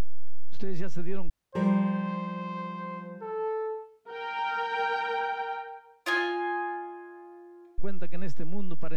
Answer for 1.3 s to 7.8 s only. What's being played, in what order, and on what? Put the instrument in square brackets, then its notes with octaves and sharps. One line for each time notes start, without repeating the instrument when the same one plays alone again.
[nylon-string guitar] F3 G3 A#4 [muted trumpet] C5
[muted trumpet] A4
[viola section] A#4 G5
[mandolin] F4 D#5 G#5